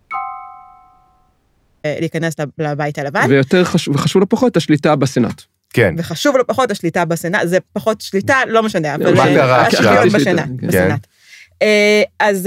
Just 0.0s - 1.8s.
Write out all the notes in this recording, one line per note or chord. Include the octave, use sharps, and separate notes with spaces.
F#5 G5 C6 D#6 E6 C#7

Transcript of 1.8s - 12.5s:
להיכנס לבית הלבן. ויותר חשוב, וחשוב לא פחות, השליטה בסנאט. כן. וחשוב לא פחות השליטה בסנאט, זה פחות שליטה, לא משנה, אבל... מה קרה עכשיו? בסנאט. אה, אז